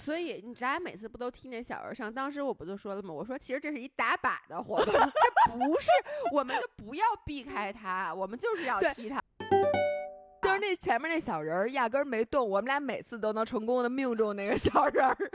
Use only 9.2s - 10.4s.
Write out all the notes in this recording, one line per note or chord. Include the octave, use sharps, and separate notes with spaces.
A4
G4
D5
F#5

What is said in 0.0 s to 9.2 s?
所以你咱俩每次不都踢那小人上？当时我不就说了吗？我说其实这是一打靶的活动，这不是，我们就不要避开它，我们就是要对，踢它。